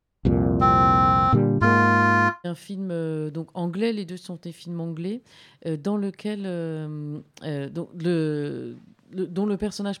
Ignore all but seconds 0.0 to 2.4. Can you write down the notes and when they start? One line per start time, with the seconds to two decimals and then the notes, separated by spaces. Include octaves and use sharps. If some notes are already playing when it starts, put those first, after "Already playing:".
0.25 C2 F2 A#2
0.61 C4
1.33 A#2 D3 G3
1.61 G#2 A#3 F4